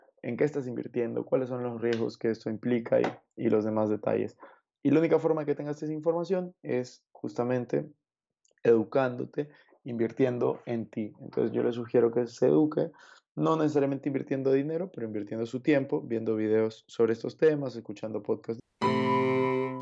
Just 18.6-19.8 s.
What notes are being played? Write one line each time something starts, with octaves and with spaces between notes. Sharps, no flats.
A2 C3 E3 A3 G4 B5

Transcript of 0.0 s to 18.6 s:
en qué estás invirtiendo, cuáles son los riesgos que esto implica y, y los demás detalles. Y la única forma que tengas esa información es justamente educándote, invirtiendo en ti. Entonces yo le sugiero que se eduque, no necesariamente invirtiendo dinero, pero invirtiendo su tiempo, viendo videos sobre estos temas, escuchando podcasts